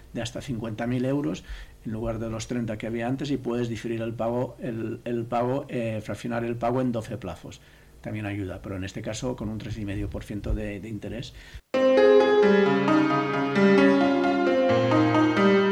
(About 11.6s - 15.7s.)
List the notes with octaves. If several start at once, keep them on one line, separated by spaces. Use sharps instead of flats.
C4
G#4
G#4
G3
C#3
D#4
C#3
C#3
G3
C#4
F4
F4
C4
A#2
D#4
D#4
G3